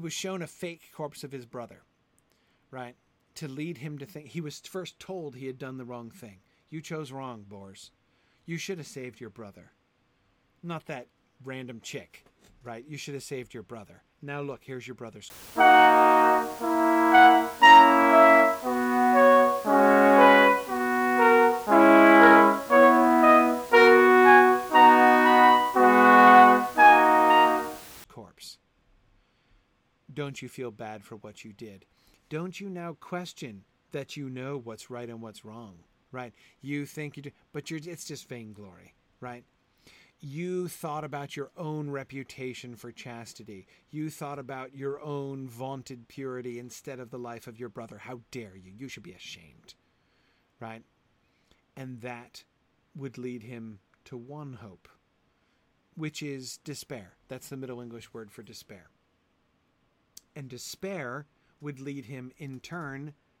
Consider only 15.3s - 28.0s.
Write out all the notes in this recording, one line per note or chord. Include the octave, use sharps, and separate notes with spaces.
A#3 D#4 F#4 F#5
A#3 E4
F#5
A#3 C#4 E4 A#5
E5
B3 F#4
C#5
G#3 C#4 F#4
B4
B3 F#4
A#4
G#3 C#4 E4
A#4
B3 E4 C#5
D#5
B3 F#4 A#4
G#5
B3 D#4 F#4 A#5
B5
G#3 B3 F#4
F#5
A#3 D#4 F#4 G#5
A#5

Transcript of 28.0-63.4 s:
corpse. Don't you feel bad for what you did? Don't you now question that you know what's right and what's wrong, right? You think you do, but you're, it's just vainglory, right? you thought about your own reputation for chastity. You thought about your own vaunted purity instead of the life of your brother. How dare you? You should be ashamed. Right? And that would lead him to wanhope, which is despair. That's the Middle English word for despair. And despair would lead him in turn